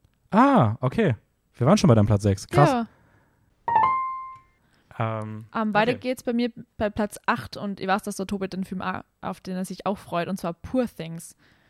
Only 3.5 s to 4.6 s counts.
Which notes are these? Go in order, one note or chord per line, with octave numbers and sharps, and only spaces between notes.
A#5
A5
C6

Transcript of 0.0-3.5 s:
Ah, okay. Wir waren schon bei deinem Platz 6. Krass. Ja.